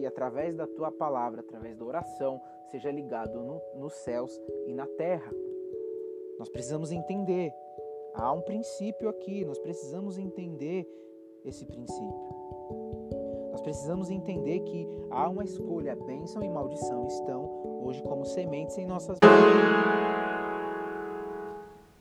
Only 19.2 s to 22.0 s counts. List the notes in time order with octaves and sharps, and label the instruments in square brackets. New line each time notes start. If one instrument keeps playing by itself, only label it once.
[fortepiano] E3 F#3 G#3 A3 G#4 C5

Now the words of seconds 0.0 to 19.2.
através da tua palavra, através da oração, seja ligado no, nos céus e na terra. Nós precisamos entender. Há um princípio aqui, nós precisamos entender esse princípio. Nós precisamos entender que há uma escolha, bênção e maldição estão hoje como sementes em nossas